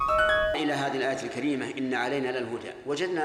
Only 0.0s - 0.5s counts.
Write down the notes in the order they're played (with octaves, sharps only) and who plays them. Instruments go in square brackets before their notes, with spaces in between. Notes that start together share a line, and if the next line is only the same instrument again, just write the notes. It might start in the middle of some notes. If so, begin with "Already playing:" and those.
Already playing: [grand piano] C#6 D#6
[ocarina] D#5 [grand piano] E6
[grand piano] F#6
G#6